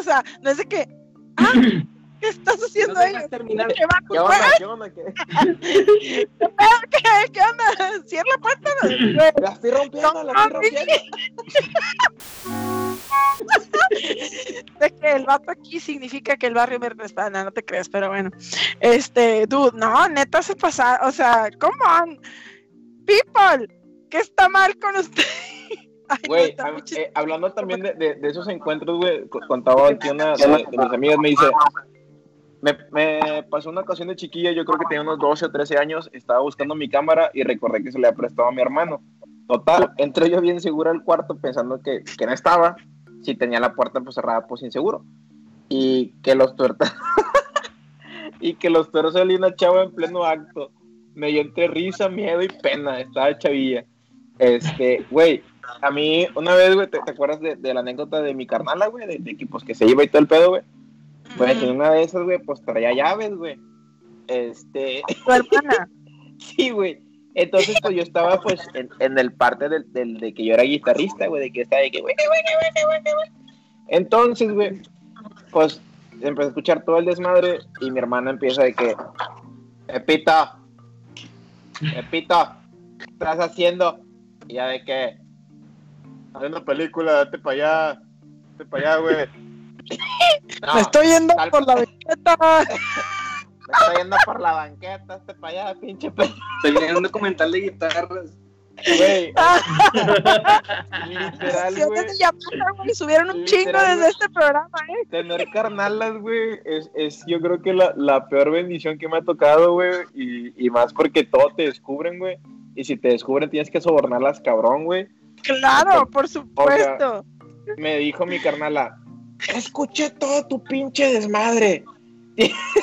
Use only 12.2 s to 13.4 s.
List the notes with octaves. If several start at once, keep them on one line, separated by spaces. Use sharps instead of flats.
G#2 A#3 C#4 F#4
G#5 C#6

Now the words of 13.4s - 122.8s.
de que el vato aquí significa que el barrio me respalda, no te creas, pero bueno. Este, dude, no, neta se pasa, o sea, come on, people, ¿qué está mal con usted? Güey, eh, hablando también de, de- de esos encuentros, güey, co- contaba aquí una de, de mis amigas, me dice, me, me pasó una ocasión de chiquilla, yo creo que tenía unos 12 o 13 años, estaba buscando mi cámara y recordé que se le había prestado a mi hermano. Total, entré yo bien seguro al cuarto pensando que, que no estaba, si tenía la puerta pues cerrada, pues inseguro. Y que los tuertos, y que los tuertos salía una chava en pleno acto. Me dio entre risa, miedo y pena, estaba chavilla. Este, güey, a mí, una vez, güey, ¿te, te acuerdas de, de la anécdota de mi carnala, güey? De, de que, pues, que se iba y todo el pedo, güey. Güey, en una de esas, güey, pues traía llaves, güey. Este, Tu hermana. sí, güey. Entonces, pues yo estaba, pues, en, en el parte del, del- de que yo era guitarrista, güey, de que estaba de que, güey, güey, güey, güey, güey. Entonces, güey, pues, empecé a escuchar todo el desmadre y mi hermana empieza de que, Pepito, Pepito, ¿qué estás haciendo? Y ya de que, haciendo una película, date para allá, date para allá, güey. No, Me estoy yendo tal- por la banqueta. me estoy yendo por la banqueta, date para allá, pinche pe... Estoy viendo un documental de guitarras. Güey, literal, Sí, güey. güey, subieron un chingo Literal, desde este programa, ¿eh? Tener carnalas, güey, es, es yo creo que la, la peor bendición que me ha tocado, güey, y, y más porque todo te descubren, güey, y si te descubren tienes que sobornarlas, cabrón, güey. Claro, por supuesto. Me dijo mi carnala, escuché todo tu pinche desmadre.